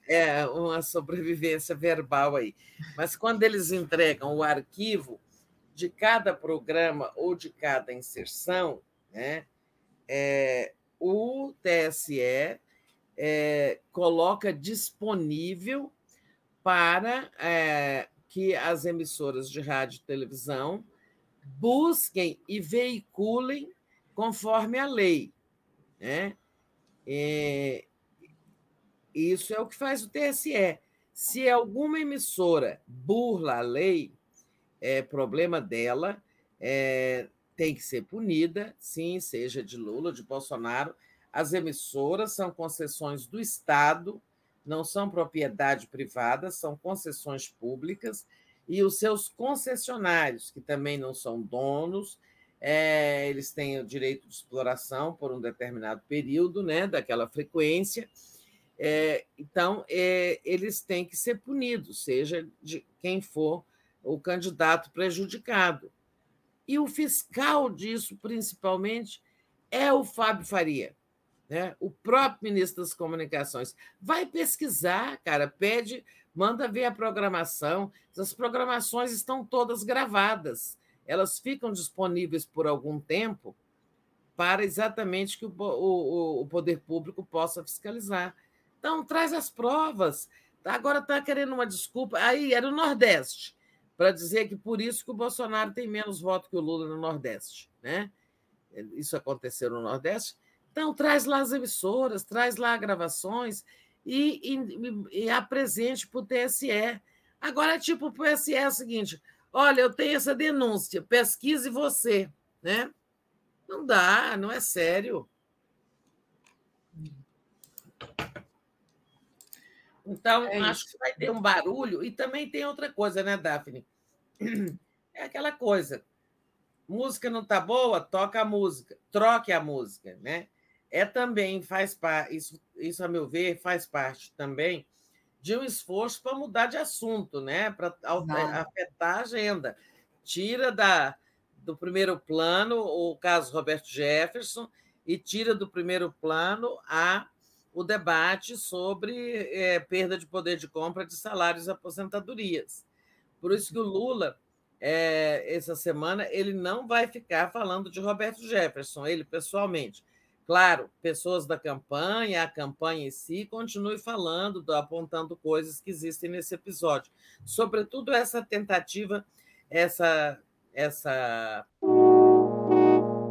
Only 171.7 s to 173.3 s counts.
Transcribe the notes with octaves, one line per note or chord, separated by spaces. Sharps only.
A#2 G#3 D#4 F#4
D#4 F#4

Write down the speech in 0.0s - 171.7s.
É uma sobrevivência verbal aí. Mas quando eles entregam o arquivo de cada programa ou de cada inserção, né? É, o TSE é, coloca disponível para é, que as emissoras de rádio e televisão busquem e veiculem conforme a lei. Né? É, isso é o que faz o TSE. Se alguma emissora burla a lei, é problema dela, é, tem que ser punida, sim, seja de Lula, de Bolsonaro. As emissoras são concessões do Estado, não são propriedade privada, são concessões públicas e os seus concessionários, que também não são donos, é, eles têm o direito de exploração por um determinado período, né, daquela frequência. É, então, é, eles têm que ser punidos, seja de quem for o candidato prejudicado. E o fiscal disso, principalmente, é o Fábio Faria, né? o próprio ministro das Comunicações. Vai pesquisar, cara, pede manda ver a programação. As programações estão todas gravadas. Elas ficam disponíveis por algum tempo para exatamente que o, o, o poder público possa fiscalizar. Então, traz as provas. Agora está querendo uma desculpa. Aí era o Nordeste, para dizer que por isso que o Bolsonaro tem menos voto que o Lula no Nordeste. Né? Isso aconteceu no Nordeste. Então, traz lá as emissoras, traz lá gravações e, e, e apresente para o TSE. Agora, tipo, o TSE é o seguinte: olha, eu tenho essa denúncia, pesquise você, né? Não dá, não é sério. Então, é acho que vai ter um barulho. E também tem outra coisa, né, Daphne? É aquela coisa. Música não tá boa, toca a música, troque a música, né? É também faz parte, isso, isso a meu ver faz parte também de um esforço para mudar de assunto, né? Para afetar a agenda. Tira da, do primeiro plano o caso Roberto Jefferson e tira do primeiro plano a o debate sobre é, perda de poder de compra de salários e aposentadorias. Por isso que o Lula, é, essa semana, ele não vai ficar falando de Roberto Jefferson, ele pessoalmente. Claro, pessoas da campanha, a campanha em si, continue falando, apontando coisas que existem nesse episódio. Sobretudo essa tentativa, essa, essa